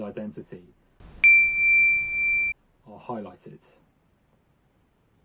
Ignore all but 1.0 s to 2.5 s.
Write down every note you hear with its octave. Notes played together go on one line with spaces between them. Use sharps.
D7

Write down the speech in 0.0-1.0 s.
identity